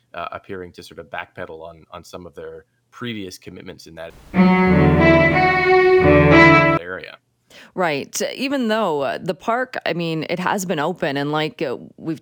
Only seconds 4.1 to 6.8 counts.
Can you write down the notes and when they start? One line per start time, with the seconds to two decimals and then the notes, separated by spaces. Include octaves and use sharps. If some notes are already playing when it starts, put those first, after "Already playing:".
4.35 F#3
4.67 E2 D3
5.00 E4
5.33 F#4
5.98 E2 D3
6.31 E4